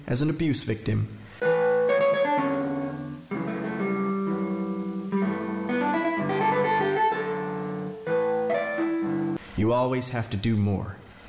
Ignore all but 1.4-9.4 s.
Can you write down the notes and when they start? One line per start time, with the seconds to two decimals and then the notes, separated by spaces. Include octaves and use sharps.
1.42 A2 E3 B4
1.89 C#5
2.01 C#5
2.14 C#5
2.25 D4
2.37 E2 D3 C#4
3.31 F#2 C#3 E3 G3
3.47 A3
3.64 A3
3.80 G3
4.27 F#2 E3
5.12 G3
5.22 G2 E3 A3
5.69 B3
5.81 D4
5.94 E4
6.05 E4
6.17 G2 D3
6.29 G4
6.41 A4
6.52 B4
6.64 A4
6.81 G4
6.97 A4
7.12 F#2 D3 A4
8.07 A2 E3 B4
8.50 E5
8.54 D5
8.78 E4
9.02 G2 D3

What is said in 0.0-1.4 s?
as an abuse victim,